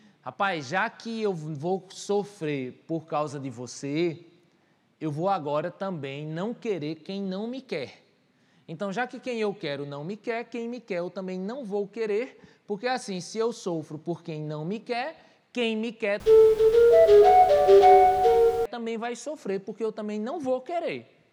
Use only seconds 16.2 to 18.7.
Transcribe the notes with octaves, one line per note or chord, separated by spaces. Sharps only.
A4
A4
A#4
E5
G#4
F#5
D5
G4
F#5
A#4